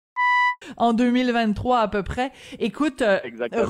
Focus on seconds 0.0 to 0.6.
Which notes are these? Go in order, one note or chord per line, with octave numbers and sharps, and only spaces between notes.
B5